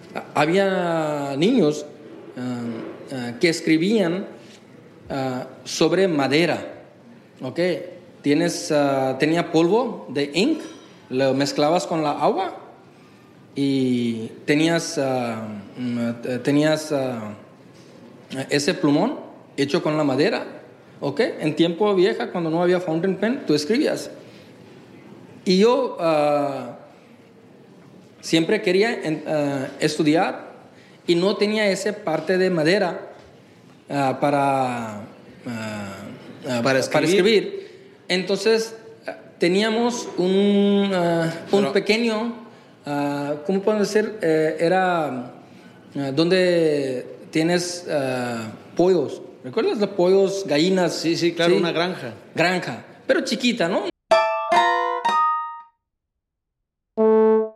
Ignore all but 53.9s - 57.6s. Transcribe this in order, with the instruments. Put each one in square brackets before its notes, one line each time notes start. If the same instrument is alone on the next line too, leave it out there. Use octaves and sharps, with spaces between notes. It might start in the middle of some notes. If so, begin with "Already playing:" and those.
[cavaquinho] E5 A5 D6
F4 B4 A#5
A#5 D#6
[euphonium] A3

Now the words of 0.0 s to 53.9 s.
había niños que escribían sobre madera, ¿ok? Tienes, tenía polvo de ink, lo mezclabas con la agua y tenías, mm, tenías ese plumón hecho con la madera, ¿ok? En tiempo vieja, cuando no había fountain pen, tú escribías. Y yo ah, siempre quería ah, estudiar y no tenía esa parte de madera ah, para, Para escribir. Entonces teníamos un, un pequeño, ¿cómo puedo decir? Eh, era donde tienes pollos. ¿Recuerdas los pollos, gallinas? Sí, sí, claro, una granja. Granja. Pero chiquita, ¿no?